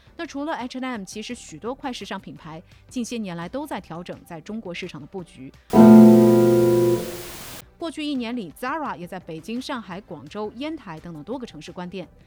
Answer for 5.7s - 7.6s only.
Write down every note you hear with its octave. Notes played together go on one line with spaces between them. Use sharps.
B2 F3 A3 B3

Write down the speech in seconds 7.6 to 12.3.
过去一年里，Zara 也在北京、上海、广州、烟台等等多个城市关店。